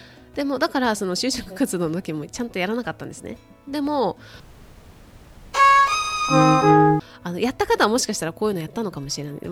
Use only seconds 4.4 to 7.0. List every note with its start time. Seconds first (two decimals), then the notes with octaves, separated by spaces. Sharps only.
5.54 C#5
5.89 D#6
6.31 D#3 C4
6.62 D#3 G#4